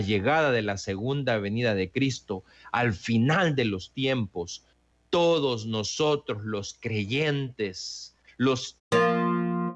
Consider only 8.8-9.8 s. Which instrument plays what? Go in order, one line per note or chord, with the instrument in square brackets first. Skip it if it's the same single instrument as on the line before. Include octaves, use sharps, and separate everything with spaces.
[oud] F3 A#3 F4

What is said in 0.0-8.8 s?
llegada de la segunda venida de Cristo, al final de los tiempos, todos nosotros los creyentes, los